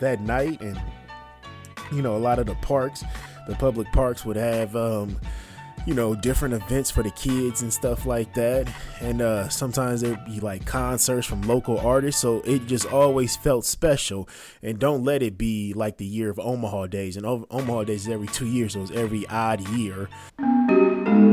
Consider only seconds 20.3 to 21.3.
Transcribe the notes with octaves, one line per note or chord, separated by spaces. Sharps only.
B3 C#4
G3 C#4 F#4 G4
G#3 B3 D#4 A4